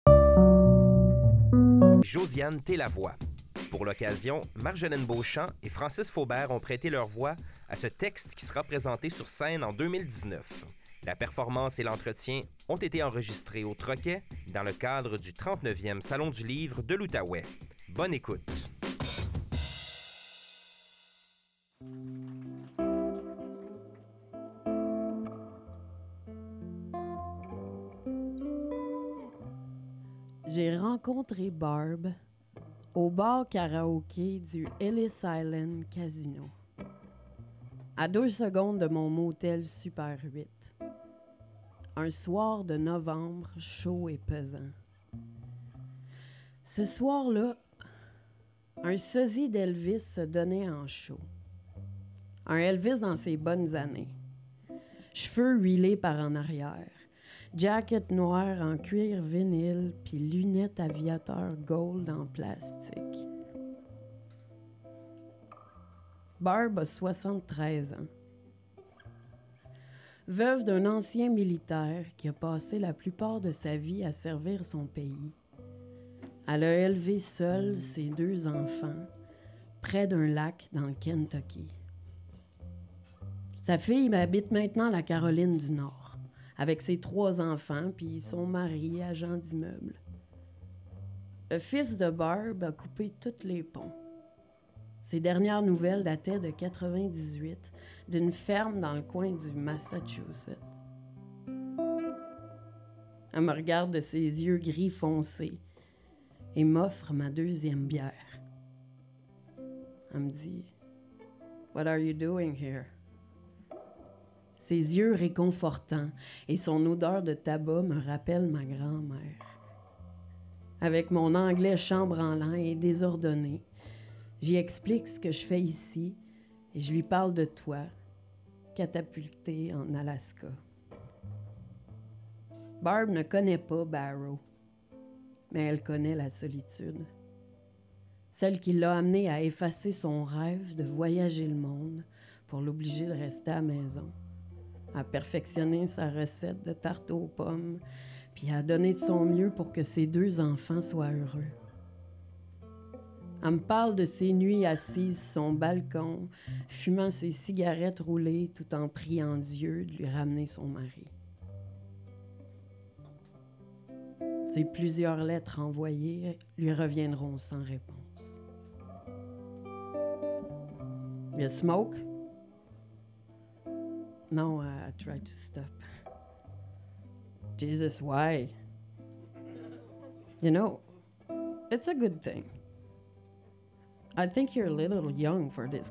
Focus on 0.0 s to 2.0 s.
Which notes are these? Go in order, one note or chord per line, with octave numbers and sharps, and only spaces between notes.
C#2 D5
F#3
B2
C#2
A2
B3
F#3 C#5